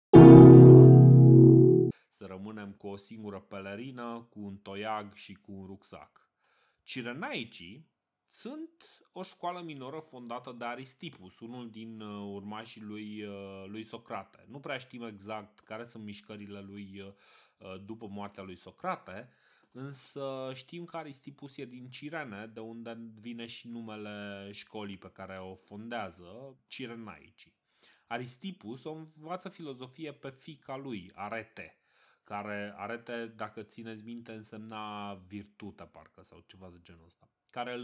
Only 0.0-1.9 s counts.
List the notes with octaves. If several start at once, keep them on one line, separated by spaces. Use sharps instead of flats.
C3 E3 A#3 E4 F#4 G#4